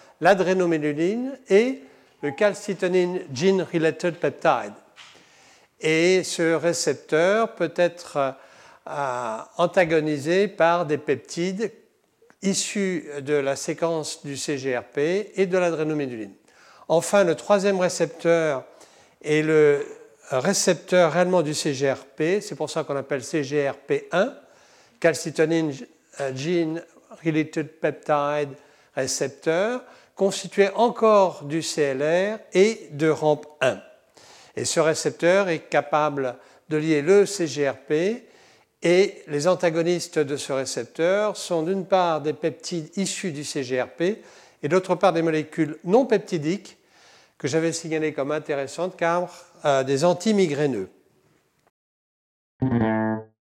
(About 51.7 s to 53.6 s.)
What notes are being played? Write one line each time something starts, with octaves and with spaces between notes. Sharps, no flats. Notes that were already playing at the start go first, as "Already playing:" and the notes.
C3
A#2
A2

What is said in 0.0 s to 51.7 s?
l'adrénoméduline et le calcitonine gene-related peptide. Et ce récepteur peut être euh, antagonisé par des peptides issus de la séquence du CGRP et de l'adrénoméduline. Enfin, le troisième récepteur est le récepteur réellement du CGRP, c'est pour ça qu'on appelle CGRP1, calcitonine gene related peptide récepteur constitué encore du CLR et de rampe 1. Et ce récepteur est capable de lier le CGRP et les antagonistes de ce récepteur sont d'une part des peptides issus du CGRP et d'autre part des molécules non peptidiques que j'avais signalées comme intéressantes car euh, des antimigraineux.